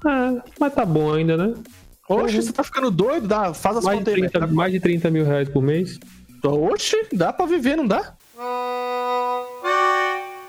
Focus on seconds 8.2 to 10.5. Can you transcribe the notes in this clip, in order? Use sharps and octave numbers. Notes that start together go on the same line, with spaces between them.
B3
F#4 D5 G5